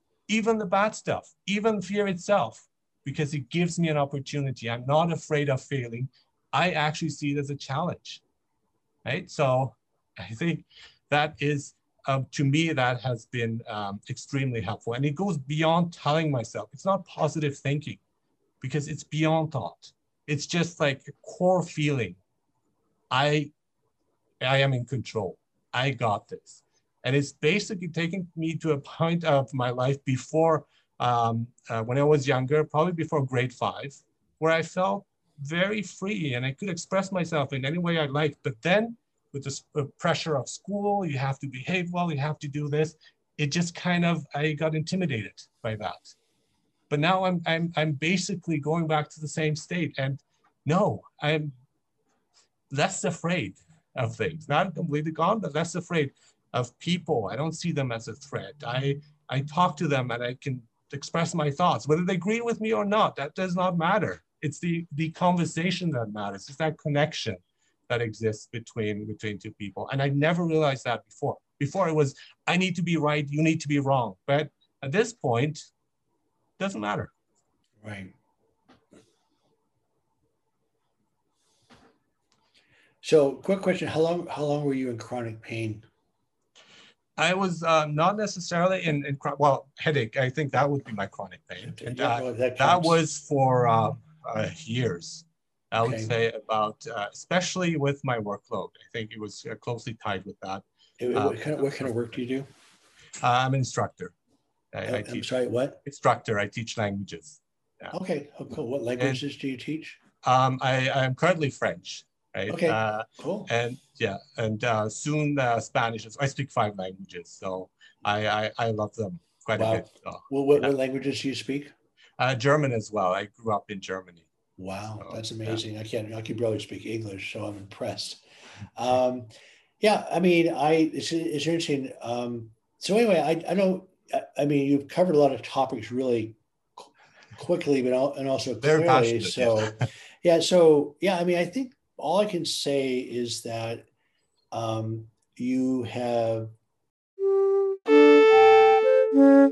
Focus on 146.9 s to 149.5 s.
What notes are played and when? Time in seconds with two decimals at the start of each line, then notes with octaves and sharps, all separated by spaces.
147.19 G4
147.88 D4 A4
148.30 G5
148.84 C5
149.13 C#4